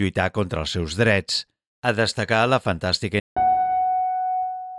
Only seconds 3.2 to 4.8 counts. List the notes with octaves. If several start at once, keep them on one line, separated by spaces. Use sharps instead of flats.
F#5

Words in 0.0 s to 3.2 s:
lluitar contra els seus drets. A destacar la fantàstica